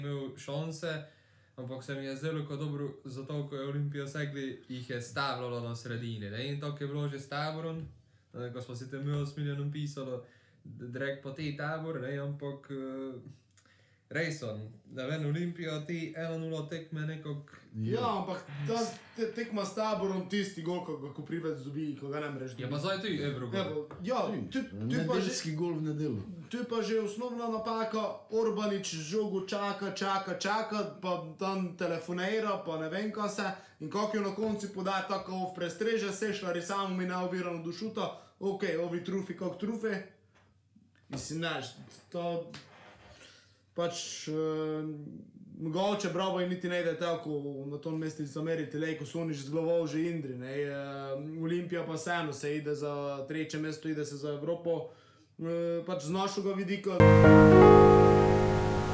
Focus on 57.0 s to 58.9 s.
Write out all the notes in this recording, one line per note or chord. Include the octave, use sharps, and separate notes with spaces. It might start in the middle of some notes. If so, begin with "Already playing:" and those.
Already playing: G#2 D#3 C5
G#2 D#3 A#4
F#4
G#4